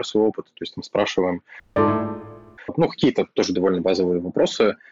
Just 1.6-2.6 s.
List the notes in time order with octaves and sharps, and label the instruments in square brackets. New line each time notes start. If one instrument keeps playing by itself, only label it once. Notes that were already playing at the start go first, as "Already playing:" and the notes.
[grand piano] G#2 [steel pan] F4 A4 D5
[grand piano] A2